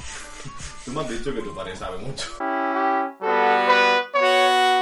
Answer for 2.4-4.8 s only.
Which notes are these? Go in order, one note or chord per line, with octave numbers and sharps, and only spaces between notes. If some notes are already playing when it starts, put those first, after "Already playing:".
Already playing: C#4 E4 G4
G4
G3 B3 F#4 A4
B4
B3 F#4 C#5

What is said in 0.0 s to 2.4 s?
Tú me has dicho que tu padre sabe mucho.